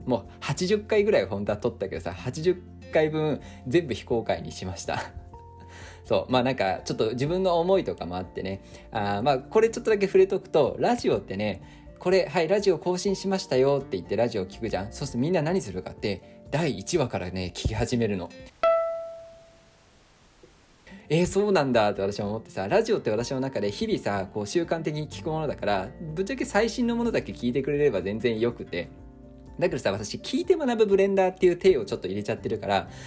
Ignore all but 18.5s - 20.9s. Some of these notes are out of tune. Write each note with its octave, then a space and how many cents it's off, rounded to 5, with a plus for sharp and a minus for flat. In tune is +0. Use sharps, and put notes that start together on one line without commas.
E5 +10